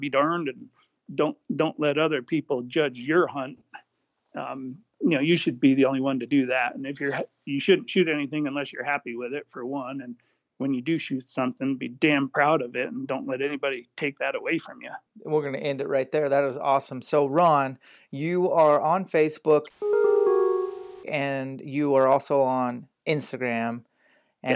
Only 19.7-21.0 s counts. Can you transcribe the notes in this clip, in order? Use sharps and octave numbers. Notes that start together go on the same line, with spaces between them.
G#4
A#4
G4
A#4
F#4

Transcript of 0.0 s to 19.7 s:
be darned, and don't don't let other people judge your hunt. Um, you know, you should be the only one to do that, and if you're you shouldn't shoot anything unless you're happy with it for one, and when you do shoot something, be damn proud of it and don't let anybody take that away from you. We're going to end it right there. That is awesome. So, Ron, you are on Facebook